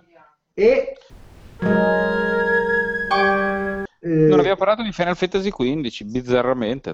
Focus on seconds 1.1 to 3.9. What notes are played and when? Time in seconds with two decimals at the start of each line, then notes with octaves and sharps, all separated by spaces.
1.62 F#3 G#3 A#4 G#6
3.11 G3 G5 C#6 D6